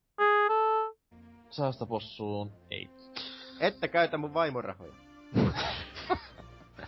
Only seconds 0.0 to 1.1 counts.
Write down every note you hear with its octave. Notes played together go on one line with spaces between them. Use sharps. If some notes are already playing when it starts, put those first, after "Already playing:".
G#4
A4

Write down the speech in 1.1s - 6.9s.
Säästöpossuun. Ei. Että käytä mun vaimorahoja.